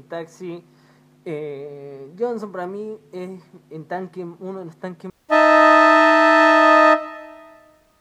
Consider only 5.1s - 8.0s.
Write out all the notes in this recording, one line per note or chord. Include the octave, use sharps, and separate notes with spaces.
D#4 D#5 E5 A5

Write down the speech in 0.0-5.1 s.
taxi. Eh, Johnson para mí es en tanque uno de los tanques